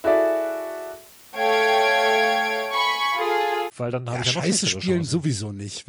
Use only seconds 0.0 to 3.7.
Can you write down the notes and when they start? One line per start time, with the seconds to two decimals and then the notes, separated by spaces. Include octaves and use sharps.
0.04 E4 F#4 G#4 A4 D5 E5
1.37 A3 C#5 F5 G5 G#6 D7
2.73 G#5 B5 C#6
3.16 F4 G#4 A4